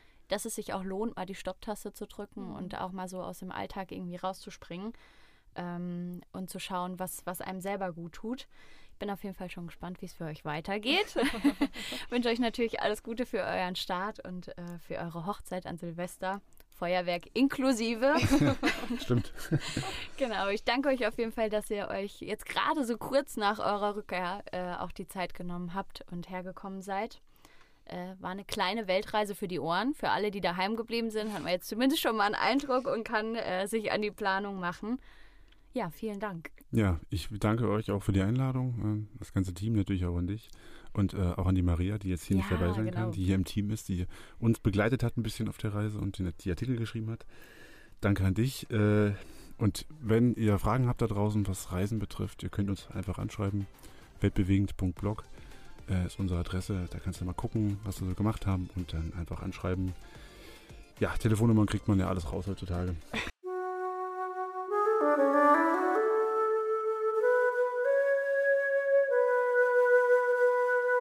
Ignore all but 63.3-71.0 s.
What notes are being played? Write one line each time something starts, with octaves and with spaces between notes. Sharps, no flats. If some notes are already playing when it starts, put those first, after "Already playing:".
F#4
G#4
A4
D4
C#4
D4
E4
F#4
A4
A4
B4
B4
C#5
B4
B4